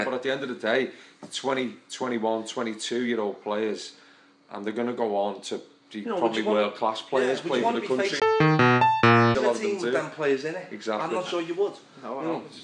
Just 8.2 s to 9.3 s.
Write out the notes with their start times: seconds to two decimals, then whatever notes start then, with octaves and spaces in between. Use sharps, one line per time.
8.22 A4
8.40 D#3
8.59 B2
8.81 A5
9.03 A#2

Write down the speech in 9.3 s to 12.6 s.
A lot of them do. Players in it. Exactly. I'm not sure you would. No, no.